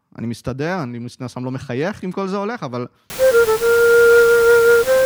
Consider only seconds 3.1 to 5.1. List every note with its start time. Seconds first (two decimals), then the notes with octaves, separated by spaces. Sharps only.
3.19 C5
3.32 A#4
3.46 A4
3.60 A#4
4.86 C5